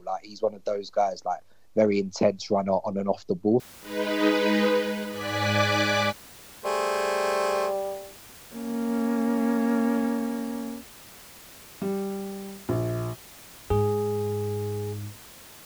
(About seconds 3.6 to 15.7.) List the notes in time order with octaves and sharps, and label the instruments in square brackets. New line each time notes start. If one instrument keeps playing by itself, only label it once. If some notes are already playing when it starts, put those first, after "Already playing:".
[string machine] G#3 D#4 B4
G#2 D5 G#5 D6 F#6 B6
[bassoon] G3 [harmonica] A3 G#4 C5
[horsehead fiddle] A#3 C#4
[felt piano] G3
A#1
[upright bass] G#2 [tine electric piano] G#4